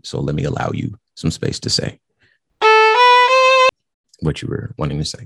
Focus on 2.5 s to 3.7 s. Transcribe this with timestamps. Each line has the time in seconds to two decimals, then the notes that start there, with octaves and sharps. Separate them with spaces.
2.62 A4
2.97 B4
3.30 C5